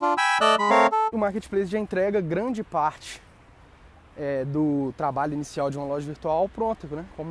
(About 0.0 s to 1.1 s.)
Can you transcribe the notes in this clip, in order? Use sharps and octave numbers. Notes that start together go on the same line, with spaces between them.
D4 F4
G5 G#5 B5 E6
A3 D5 D#5 E6 F#6
G#3 B5
A3 C4 A#4 C#5 F5
A4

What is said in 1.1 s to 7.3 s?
o marketplace já entrega grande parte é, do trabalho inicial de uma loja virtual pronta, né? como